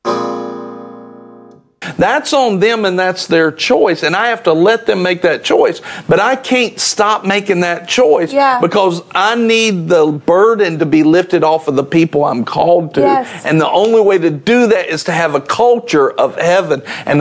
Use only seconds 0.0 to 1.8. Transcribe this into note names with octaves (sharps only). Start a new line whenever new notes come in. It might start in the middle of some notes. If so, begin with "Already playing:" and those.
A#2 F3 G3 G#3 C4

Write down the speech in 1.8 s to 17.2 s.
That's on them and that's their choice. And I have to let them make that choice. But I can't stop making that choice yeah. because I need the burden to be lifted off of the people I'm called to. Yes. And the only way to do that is to have a culture of heaven and